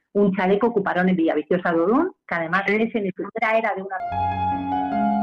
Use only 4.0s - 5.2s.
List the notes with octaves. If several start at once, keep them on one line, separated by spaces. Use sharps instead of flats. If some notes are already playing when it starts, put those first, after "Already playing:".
Already playing: F5
F#2 G#5
G#5
C#4
F#5
G#3 F5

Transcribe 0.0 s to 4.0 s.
un chaleco ocuparon en Villaviciosa de Odón, que además ese ni siquiera era de una